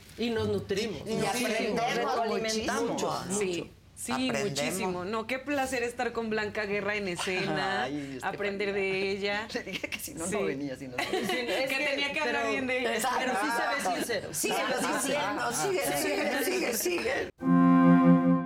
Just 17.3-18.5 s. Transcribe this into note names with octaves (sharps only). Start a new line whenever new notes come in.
F3 C4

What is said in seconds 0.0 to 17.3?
Y nos nutrimos. Y Nos aprendemos retroalimentamos. muchísimo. Sí. Sí, Aprendemos. muchísimo. No, qué placer estar con Blanca Guerra en escena, Ay, aprender de ella. Le dije que si no, Sí. no venía. Si no. Sí, es que tenía que hablar bien de ella. Exacto. Pero sí se ve sincero. Síguelo diciendo, sigue, sigue, sigue, sigue.